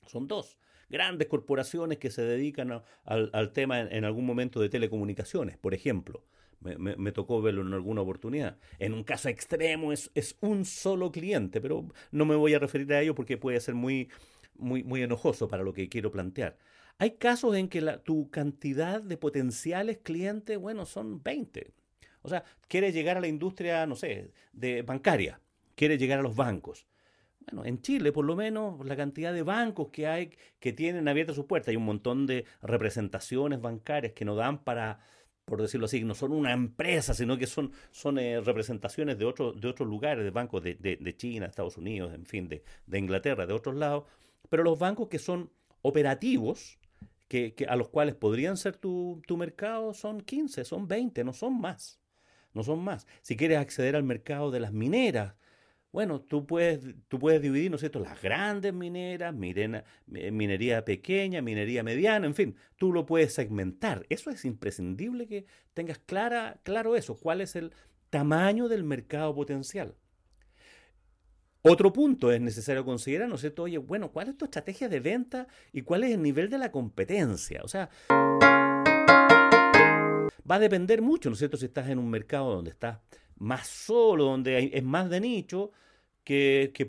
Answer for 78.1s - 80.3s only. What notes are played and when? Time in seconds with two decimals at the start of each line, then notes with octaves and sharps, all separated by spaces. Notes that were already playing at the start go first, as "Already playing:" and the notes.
Already playing: C#3 A#3 F4 A#4
78.41 C#4 F4
78.86 D#4
79.08 C#4 F4
79.29 F4 A#4
79.52 F4 A#4
79.73 D#3 G#3 D#4 G#4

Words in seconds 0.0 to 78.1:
Son dos grandes corporaciones que se dedican al, tema en, algún momento de telecomunicaciones, por ejemplo. Me, tocó verlo en alguna oportunidad. En un caso extremo es, es, un solo cliente, pero no me voy a referir a ello porque puede ser muy, muy, enojoso para lo que quiero plantear. Hay casos en que tu cantidad de potenciales clientes, bueno, son 20. O sea, quieres llegar a la industria, no sé, de bancaria, quieres llegar a los bancos. Bueno, en Chile, por lo menos, la cantidad de bancos que hay que tienen abiertas sus puertas, hay un montón de representaciones bancarias que no dan para, por decirlo así, no son una empresa, sino que son, son eh, representaciones de, otros de otros lugares, de bancos de, de, China, Estados Unidos, en fin, de, de, Inglaterra, de otros lados. Pero los bancos que son operativos, que a los cuales podrían ser tu, tu mercado, son 15, son 20, no son más. No son más. Si quieres acceder al mercado de las mineras, bueno, tú puedes, tú puedes dividir, ¿no es cierto?, las grandes mineras, eh, minería pequeña, minería mediana, en fin, tú lo puedes segmentar. Eso es imprescindible que tengas clara, claro eso, cuál es el tamaño del mercado potencial. Otro punto es necesario considerar, ¿no es cierto? Oye, bueno, ¿cuál es tu estrategia de venta y cuál es el nivel de la competencia? O sea,